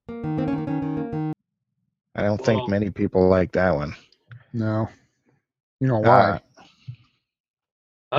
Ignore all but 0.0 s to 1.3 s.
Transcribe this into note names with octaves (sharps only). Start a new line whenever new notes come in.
A#3
D#3
A#3 C4
C#4
D#3
A#3
D#3 C#4
D#3
A#3
D#3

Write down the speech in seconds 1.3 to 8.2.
I don't think many people like that one. No, you know why? Uh, I